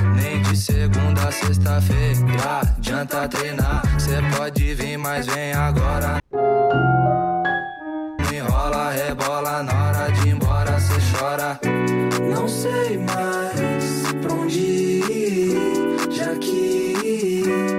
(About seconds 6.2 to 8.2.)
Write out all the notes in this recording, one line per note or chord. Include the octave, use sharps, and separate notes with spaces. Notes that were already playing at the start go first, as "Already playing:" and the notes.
A1 C3 G#4 F5
C2 F2 F3 F#5 F6
D#5
G5 G#6
D#4